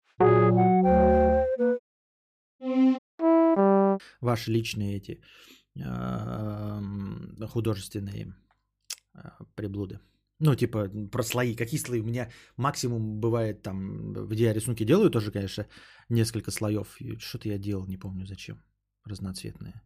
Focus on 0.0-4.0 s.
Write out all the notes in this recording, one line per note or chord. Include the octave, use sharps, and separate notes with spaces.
A#2 F#3 G#4
F#5
D2 C5 G5
A#3 B4
C4
E4
G3